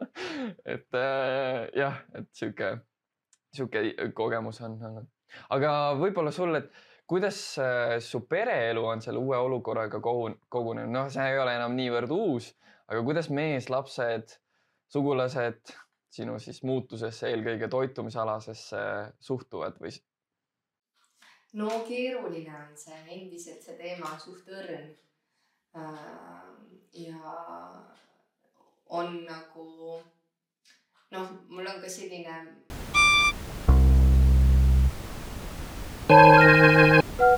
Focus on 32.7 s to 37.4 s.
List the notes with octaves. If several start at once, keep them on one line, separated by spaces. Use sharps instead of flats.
D6
C2
D#3 C5 C#5 G#5 A5 B5
F6 A#6
B4 F#5 F6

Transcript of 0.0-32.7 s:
Et äh, jah, et sihuke, sihuke kogemus on olnud aga võib-olla sul, et kuidas äh, su pereelu on selle uue olukorraga kogunenud, noh, see ei ole enam niivõrd uus, aga kuidas mees, lapsed, sugulased sinu siis muutusesse, eelkõige toitumisalasesse suhtuvad või? no keeruline on see, endiselt see teema on suht õrn. Äh, ja on nagu noh, mul on ka selline